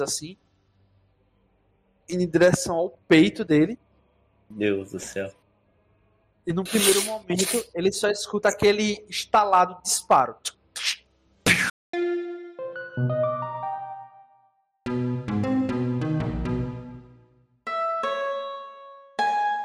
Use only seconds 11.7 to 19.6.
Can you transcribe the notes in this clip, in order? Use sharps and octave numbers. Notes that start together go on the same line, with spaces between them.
F4
C5
F#6
B2
D#5
D6
A#5
G5
B2
G#2
C4
B2
D#3
A#1
B2
E5
C#5
G#5